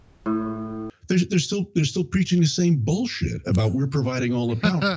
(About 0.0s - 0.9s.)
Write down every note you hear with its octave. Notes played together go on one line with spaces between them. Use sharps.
A2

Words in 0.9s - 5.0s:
they're, they're still they're still preaching the same bullshit about we're providing all the power.